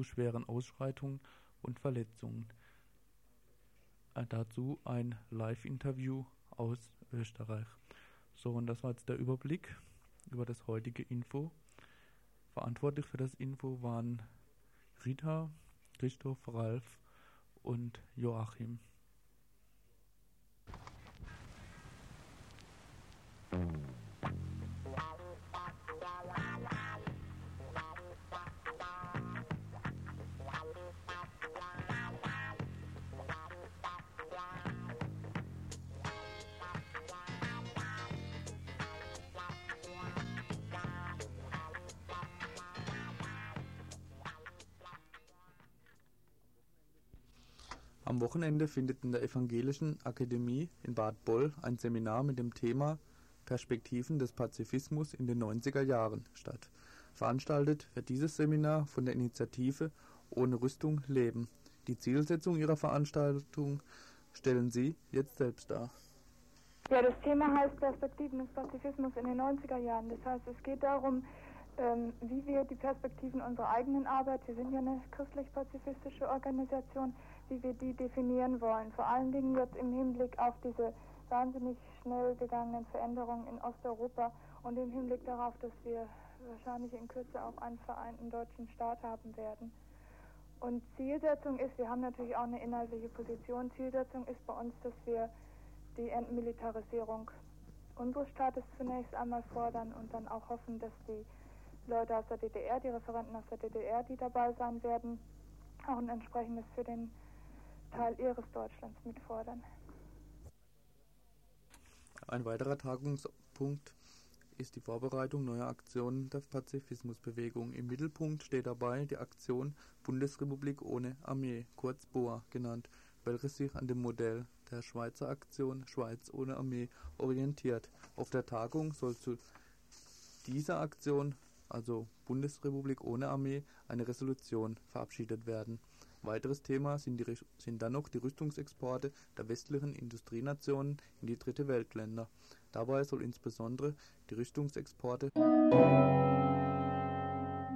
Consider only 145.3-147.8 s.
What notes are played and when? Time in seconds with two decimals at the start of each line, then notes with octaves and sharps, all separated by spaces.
145.36 B3 D#4
145.71 F#2 C#3 C4 B4